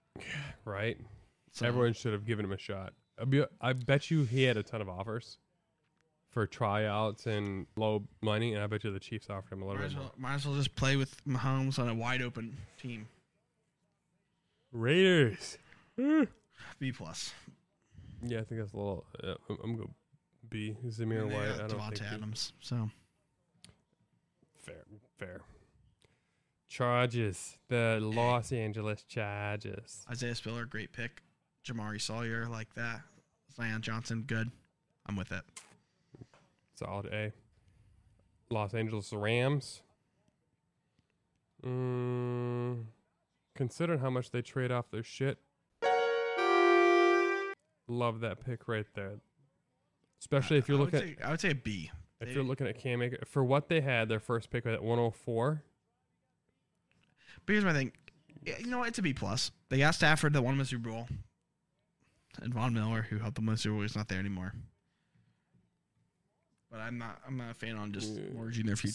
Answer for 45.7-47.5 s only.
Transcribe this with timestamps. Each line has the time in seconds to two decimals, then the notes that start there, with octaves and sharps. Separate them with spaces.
45.82 A#4 C#5 F#5
46.38 F4 G4